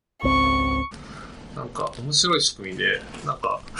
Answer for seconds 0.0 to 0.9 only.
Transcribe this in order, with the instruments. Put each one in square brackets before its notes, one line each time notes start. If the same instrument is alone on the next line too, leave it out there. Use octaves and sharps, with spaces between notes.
[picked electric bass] G#1 C#2 C4 [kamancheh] C#6